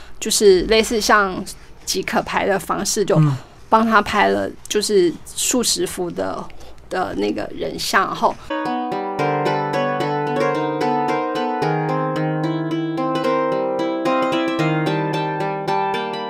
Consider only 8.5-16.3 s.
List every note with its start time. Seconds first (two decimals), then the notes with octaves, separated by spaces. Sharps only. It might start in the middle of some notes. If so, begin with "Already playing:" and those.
Already playing: D#4 B4 C#5
8.65 B3
8.92 G3
9.19 D3 A#4 C5
9.45 G3 A4 B4
9.73 B3 B4 C#5
10.00 D3 A4 B4
10.27 B3
10.36 A#4 C5 C#5
10.55 D#4
10.81 B3 A4 B4
11.08 D#4 A#4 C5
11.35 B3 A4 B4
11.62 D#3 G#4 A#4
11.89 C4
12.16 D#3
12.44 E4
12.71 E4
12.97 C4
13.15 B4
13.24 C4 A#4 C5
13.52 G3
13.79 E4
14.05 C4 D#5 F5
14.22 D#5
14.32 E4 D5 E5
14.48 E5
14.59 D#3 D#5 F5
14.86 G3 G5 A5
15.13 G3 G5 A5
15.40 G3
15.68 G3 G5 A5
15.94 A#3 G5 A5
16.13 B5